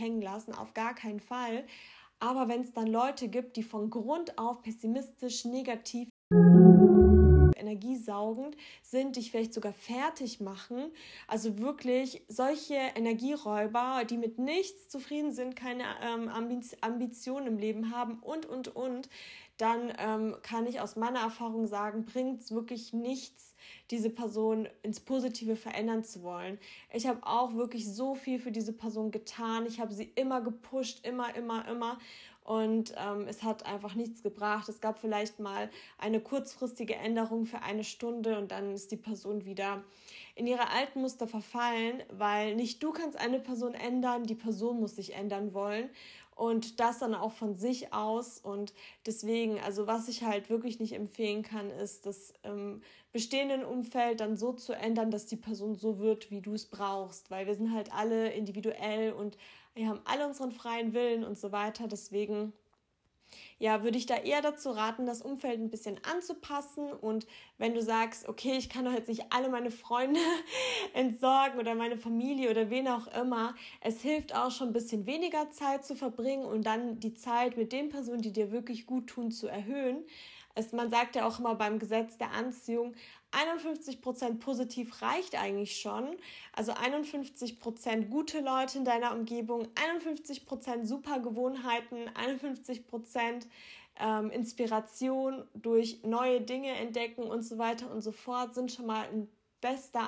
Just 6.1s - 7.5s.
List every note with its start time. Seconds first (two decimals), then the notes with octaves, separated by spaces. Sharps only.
6.31 F3 G#4
6.54 G#3 F#4
6.77 G#3 F#4
6.86 F4
6.95 F#4
7.01 D#2
7.24 D3